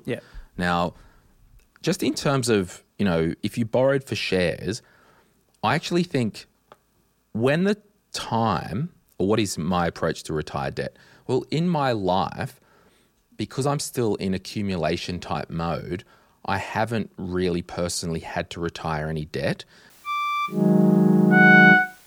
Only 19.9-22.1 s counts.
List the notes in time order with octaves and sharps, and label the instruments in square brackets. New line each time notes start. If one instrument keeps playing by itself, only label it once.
[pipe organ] D6
D#3 F#3 G#3
[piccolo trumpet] F#5